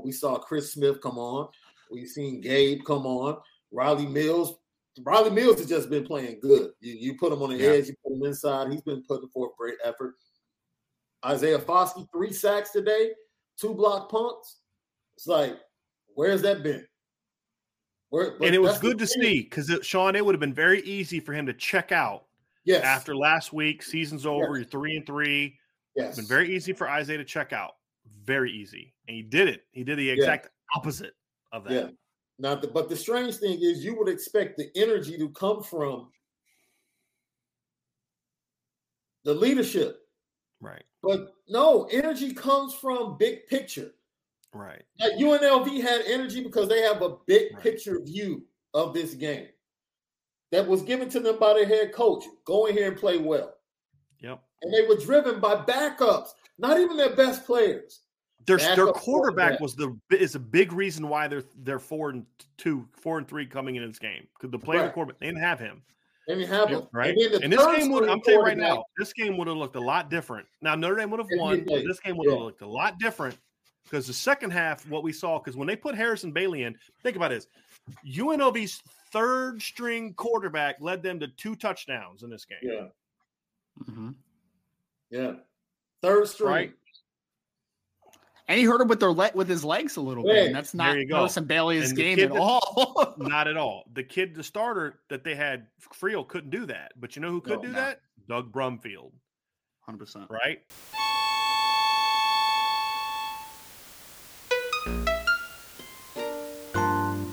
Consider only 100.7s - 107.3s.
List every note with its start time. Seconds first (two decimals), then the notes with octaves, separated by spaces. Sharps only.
100.94 A5 C#6
104.51 B4
104.73 D#6
104.86 A#1
105.07 E5
105.27 F6
105.79 C6
106.16 D4 A#4 A#5
106.74 G2 F3 A#3 A5 C6 F#6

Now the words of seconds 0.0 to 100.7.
We saw Chris Smith come on. We've seen Gabe come on. Rylie Mills. Rylie Mills has just been playing good. You, you put him on the yeah. edge, you put him inside. He's been putting forth great effort. Isaiah Foskey, three sacks today, two block punts. It's like, where's that been? Where, and it was good to see because Sean, it would have been very easy for him to check out. Yes. After last week, season's over. Yes. You're three and three. Yes. It's been very easy for Isaiah to check out. Very easy, and he did it. He did the exact yeah. opposite of that. Yeah. Now, the, but the strange thing is, you would expect the energy to come from the leadership, right? But no, energy comes from big picture. Right. Like UNLV had energy because they have a big right. picture view of this game that was given to them by their head coach. Go in here and play well. Yep. And they were driven by backups, not even their best players. Their, their quarterback was the is a big reason why they're they're four and two, four and three coming in this game because the player right. quarterback they didn't have him. They didn't have him, right? And, and this game would I'm telling you right now, this game would have looked a lot different. Now Notre Dame would have won, but this game would have yeah. looked a lot different because the second half, what we saw, because when they put Harrison Bailey in, think about this: UNLV's third string quarterback led them to two touchdowns in this game. Yeah. Mm-hmm. Yeah. Third string. Right. And he hurt him with their le- with his legs a little bit. And that's not Harrison Bailey's game at that, all. not at all. The kid, the starter that they had, Friel couldn't do that. But you know who could no, do no. that? Doug Brumfield. 100%. Right?